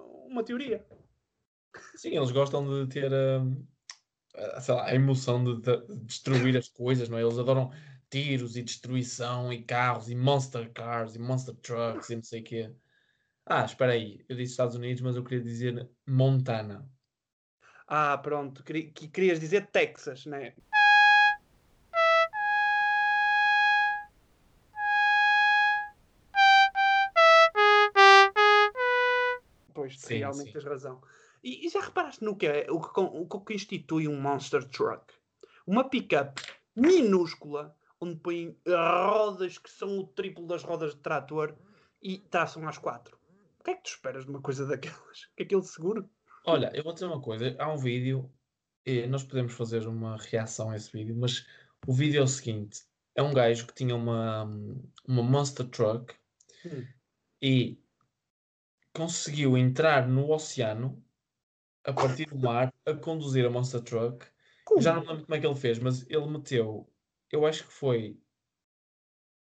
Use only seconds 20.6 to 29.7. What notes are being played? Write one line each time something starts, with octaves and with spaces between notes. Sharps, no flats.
G#5
E5
G#5
G#5
G5
G5
E5
G#4
G4
G#4
B4